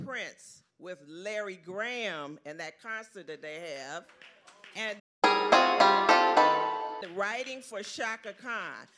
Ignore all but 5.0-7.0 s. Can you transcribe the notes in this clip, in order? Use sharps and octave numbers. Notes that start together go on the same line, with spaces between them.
G3 G#4 A#4
C4 F4 F#4 G#4
G3 F4 G4
C4 F4 G4 A4
D#3 A4 B4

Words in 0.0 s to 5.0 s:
Prince with Larry Graham and that concert that they have, and